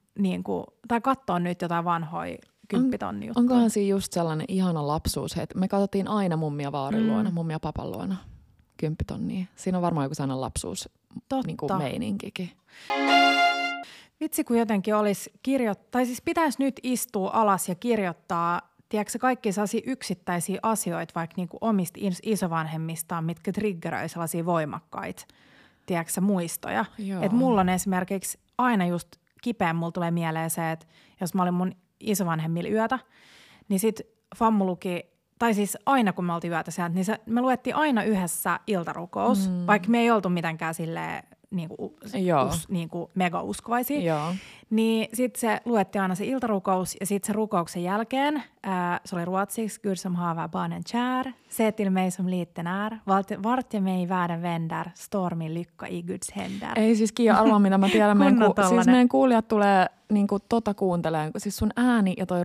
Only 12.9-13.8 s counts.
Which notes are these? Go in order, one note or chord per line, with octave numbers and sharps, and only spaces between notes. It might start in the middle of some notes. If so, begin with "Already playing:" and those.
Already playing: C#4 F4 G#4
F5